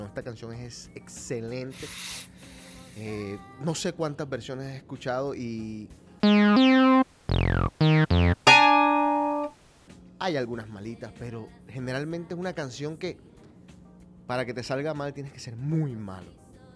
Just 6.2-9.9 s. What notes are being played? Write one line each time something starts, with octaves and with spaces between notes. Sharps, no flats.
G#3
C4
F1
D#3
F2
D4 G#5 A#5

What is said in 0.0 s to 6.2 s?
Esta canción es excelente. Eh, no sé cuántas versiones he escuchado y